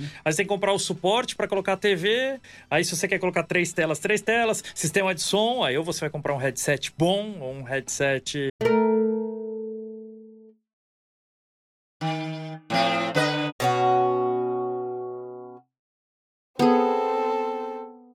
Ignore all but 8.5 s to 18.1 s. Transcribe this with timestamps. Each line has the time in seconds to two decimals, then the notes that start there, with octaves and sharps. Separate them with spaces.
8.61 A3 A#4
12.01 D#3
12.70 A2 F3 C4
13.15 D3 B4 D#5
13.60 B2 C#4 F#4
16.59 B3 C4 G#4 A4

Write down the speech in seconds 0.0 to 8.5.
Né? Aí você tem que comprar o suporte para colocar a TV. Aí se você quer colocar três telas, três telas, sistema de som, aí ou você vai comprar um headset bom, ou um headset.